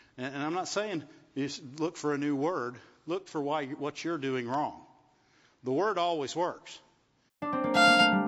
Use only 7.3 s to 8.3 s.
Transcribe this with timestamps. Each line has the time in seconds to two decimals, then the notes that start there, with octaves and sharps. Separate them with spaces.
7.42 D4
7.53 C4
7.64 A#3
7.75 A3 F5
7.87 A#3
8.00 A3
8.12 G3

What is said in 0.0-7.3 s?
And, I'm not saying look for a new word. Look for why what you're doing wrong. The word always works.